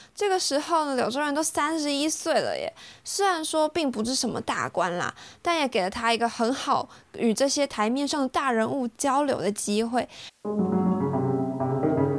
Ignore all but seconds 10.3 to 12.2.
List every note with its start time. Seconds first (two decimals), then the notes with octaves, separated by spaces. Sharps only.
10.45 G#3
10.59 F#3
10.72 F#3
10.86 F#3
11.00 C#3
11.13 C3
11.60 C3
11.69 C#3
11.83 D#3
11.97 C#3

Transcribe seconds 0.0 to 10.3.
这个时候呢，柳州人都三十一岁了耶。虽然说并不是什么大官啦，但也给了他一个很好与这些台面上的大人物交流的机会，